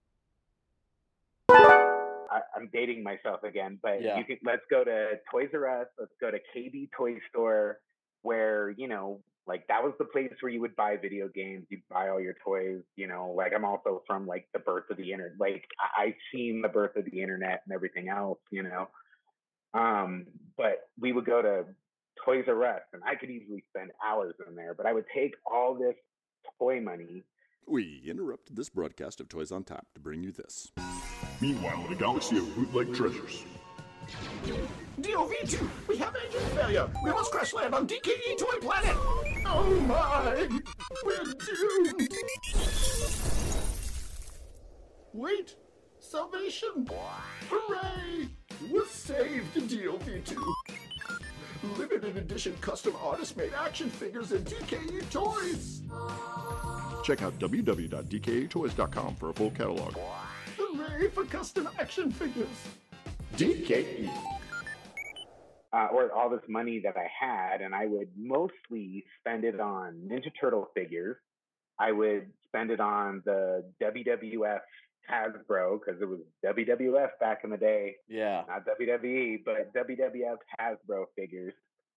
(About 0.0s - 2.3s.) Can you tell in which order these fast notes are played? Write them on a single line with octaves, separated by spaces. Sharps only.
B4 A5 G#4 D5 F#5